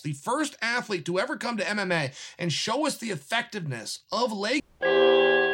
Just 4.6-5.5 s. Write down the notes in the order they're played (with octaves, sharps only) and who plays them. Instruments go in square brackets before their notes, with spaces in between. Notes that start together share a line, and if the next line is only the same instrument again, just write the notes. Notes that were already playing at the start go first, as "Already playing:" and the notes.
[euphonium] E2 [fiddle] G4 [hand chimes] C5 B6 [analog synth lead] G#6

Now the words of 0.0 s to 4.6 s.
The first athlete to ever come to MMA and show us the effectiveness of leg